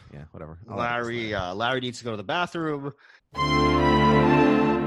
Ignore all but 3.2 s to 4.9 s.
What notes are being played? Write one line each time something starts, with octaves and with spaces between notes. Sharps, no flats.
D2 D3 A3 C4 F4 C6
B5
A5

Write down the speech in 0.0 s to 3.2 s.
Yeah, whatever. I'll Larry uh, Larry needs to go to the bathroom.